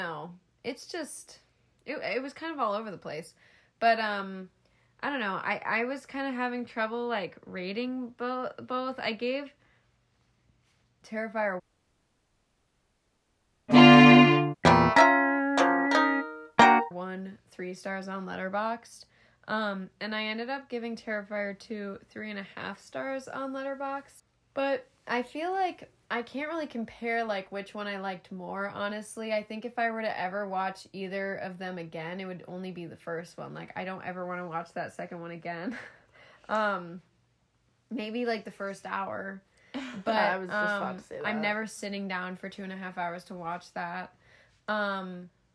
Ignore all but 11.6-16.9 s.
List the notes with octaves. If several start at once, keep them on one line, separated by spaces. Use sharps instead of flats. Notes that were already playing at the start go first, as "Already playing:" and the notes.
D3 B3 F4
E2 A#2 G3 A3 A#3
C#4 F4 E5 A#5
F3 F#3 A#3
D#4 A#4
A#3 D4 F#4 A#4 G5 A#5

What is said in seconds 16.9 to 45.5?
1 3 stars on letterboxd um and i ended up giving terrifier 2 three and a half stars on letterboxd. But i feel like I can't really compare like which one I liked more, honestly. I think if I were to ever watch either of them again, it would only be the first one. Like I don't ever want to watch that second one again. um maybe like the first hour. But I was just about um, to say I'm never sitting down for two and a half hours to watch that. Um